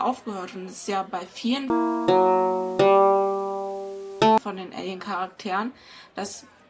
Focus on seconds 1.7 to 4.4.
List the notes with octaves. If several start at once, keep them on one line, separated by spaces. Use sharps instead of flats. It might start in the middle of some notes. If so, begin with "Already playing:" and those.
Already playing: A#3 E4
F#3
G3
A3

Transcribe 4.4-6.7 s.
von den Alien-Charakteren, dass